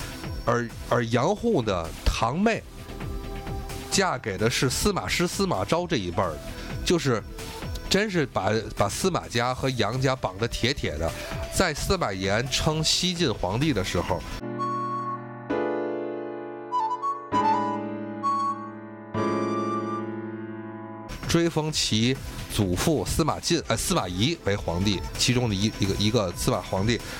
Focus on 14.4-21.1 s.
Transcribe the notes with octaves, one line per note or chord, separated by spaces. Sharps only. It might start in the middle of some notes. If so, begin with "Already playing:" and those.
Already playing: B2 G#3 D4 F4
C#6
A3 D4 F4 G#4 B4
B5
A5
B5
C#6
A2 G#3 D4 G#4 B5
A5
B5
C#6
A2 F3 G#3 C#4 D6